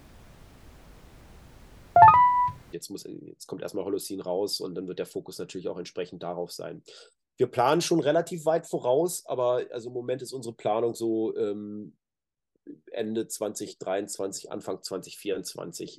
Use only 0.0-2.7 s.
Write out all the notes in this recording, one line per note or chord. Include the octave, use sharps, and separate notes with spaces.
F5
A5
D#6
B5